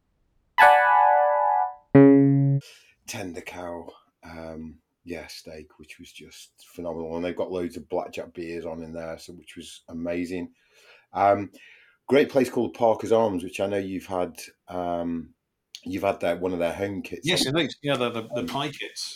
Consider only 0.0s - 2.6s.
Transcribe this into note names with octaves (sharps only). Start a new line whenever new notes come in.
D5 F#5 G#5 A5 B5
C#3